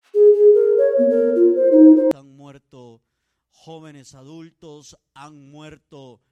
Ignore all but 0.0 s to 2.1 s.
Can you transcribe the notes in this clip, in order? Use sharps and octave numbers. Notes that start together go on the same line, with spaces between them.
G#4
G#4
A#4
C#5
B3
A#4
F4
C5
D#4
C5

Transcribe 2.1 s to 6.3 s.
han muerto jóvenes adultos, han muerto